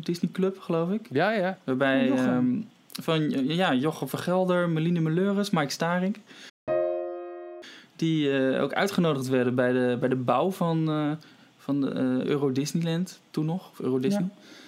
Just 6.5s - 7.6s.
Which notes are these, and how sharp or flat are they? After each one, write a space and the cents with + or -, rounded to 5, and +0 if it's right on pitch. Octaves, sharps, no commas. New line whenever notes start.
F4 +5 C5 +40 D#5 +0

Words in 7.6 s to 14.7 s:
Die eh, ook uitgenodigd werden bij de, bij de bouw van, eh, van de Euro Disneyland toen nog. Of Euro Disney.